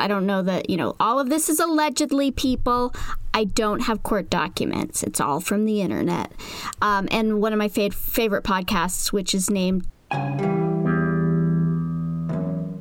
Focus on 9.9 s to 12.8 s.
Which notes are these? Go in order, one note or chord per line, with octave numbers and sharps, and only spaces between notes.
G2 C#3 G#5
E3 G3
E2
C2 F#2